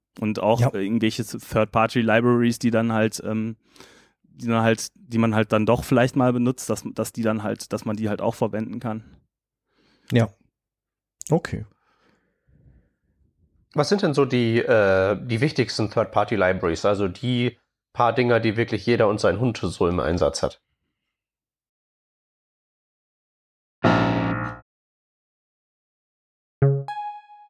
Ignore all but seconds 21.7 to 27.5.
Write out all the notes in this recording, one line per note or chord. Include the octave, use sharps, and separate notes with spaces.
A#1 G#2 F3 C#4 A#5
C#3
G#5